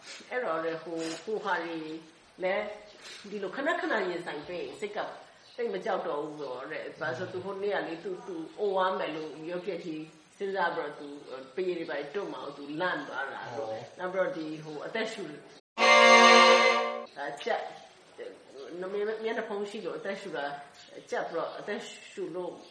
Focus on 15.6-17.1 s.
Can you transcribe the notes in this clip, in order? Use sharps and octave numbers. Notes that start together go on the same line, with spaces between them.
A#3 F#4 C5 D5 C7